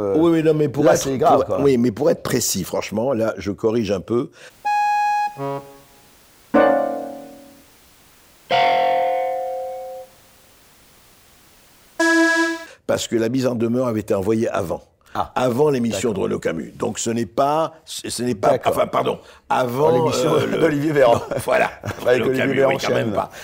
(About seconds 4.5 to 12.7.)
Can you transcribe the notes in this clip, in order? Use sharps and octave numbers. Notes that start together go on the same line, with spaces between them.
G#5
C#3
A#3 C#4 D#4 C5 D5 F#5
C5 F5 F#5
E4 G#6